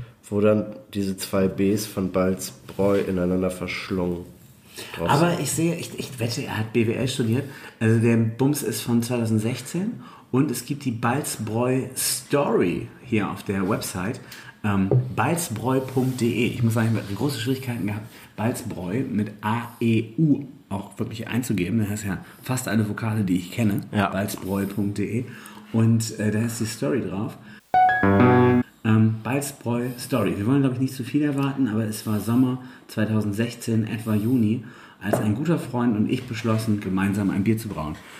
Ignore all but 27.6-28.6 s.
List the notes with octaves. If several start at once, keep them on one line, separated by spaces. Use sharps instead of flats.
F#5
G#6
G2
B2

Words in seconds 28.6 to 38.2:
Ähm, Balzbräu Story. Wir wollen, glaube ich, nicht zu viel erwarten, aber es war Sommer 2016, etwa Juni, als ein guter Freund und ich beschlossen, gemeinsam ein Bier zu brauen.